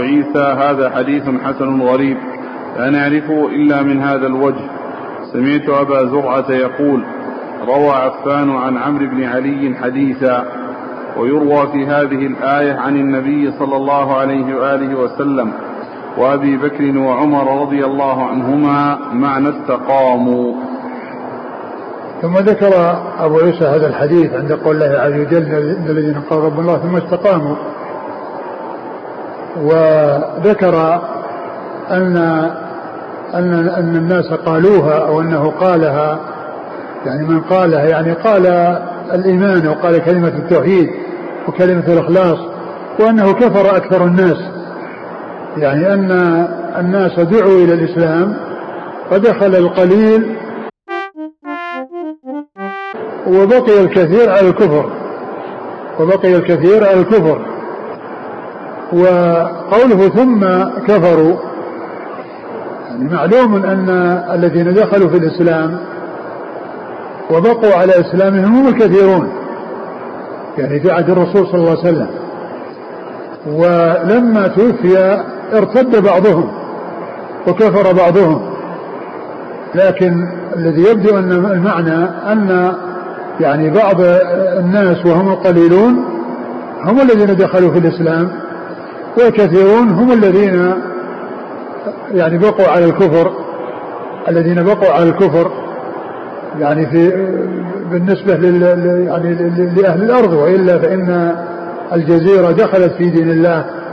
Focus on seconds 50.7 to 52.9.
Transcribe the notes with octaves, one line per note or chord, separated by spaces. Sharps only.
F4 G4
D#4
D4 F4
C4
F4
D#4
C4
D4
G3 G4